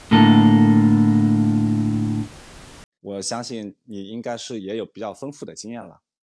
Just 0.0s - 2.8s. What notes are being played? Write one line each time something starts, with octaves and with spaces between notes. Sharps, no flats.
A2 D3 A#3 A4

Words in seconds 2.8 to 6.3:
我相信你应该是也有比较丰富的经验了。